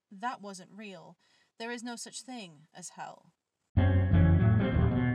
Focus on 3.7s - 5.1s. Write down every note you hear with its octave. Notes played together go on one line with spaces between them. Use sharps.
F#2 C4 C#4
F#1 F2 E3 C#4
A2 F#3
G3 B3 C4
D#1 A#1 D#2
B2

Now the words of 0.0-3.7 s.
That wasn't real. There is no such thing as hell.